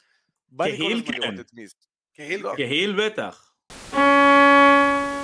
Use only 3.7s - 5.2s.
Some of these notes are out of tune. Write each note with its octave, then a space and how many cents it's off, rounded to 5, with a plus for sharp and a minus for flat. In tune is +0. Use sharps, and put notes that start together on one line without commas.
C#4 +25